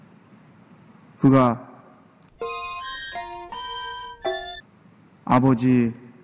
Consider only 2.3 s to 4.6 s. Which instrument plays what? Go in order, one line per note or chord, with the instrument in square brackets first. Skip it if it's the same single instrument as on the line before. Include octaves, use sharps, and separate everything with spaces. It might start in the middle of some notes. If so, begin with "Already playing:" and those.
[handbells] A#4 [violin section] F5 D#6 [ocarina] C6
[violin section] G6 G#6 A#6
[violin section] F4 [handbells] F5 [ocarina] A#5
[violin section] A#4 G6 [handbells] A#5 [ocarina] B5
[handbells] F#4 E5 G5 [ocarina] F5 [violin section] A6